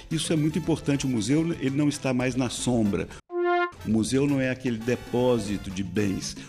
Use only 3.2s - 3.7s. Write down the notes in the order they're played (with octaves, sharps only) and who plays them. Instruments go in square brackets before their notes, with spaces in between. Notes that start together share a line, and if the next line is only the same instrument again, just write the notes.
[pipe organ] F4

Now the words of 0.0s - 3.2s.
Isso é muito importante. O museu ele não está mais na sombra.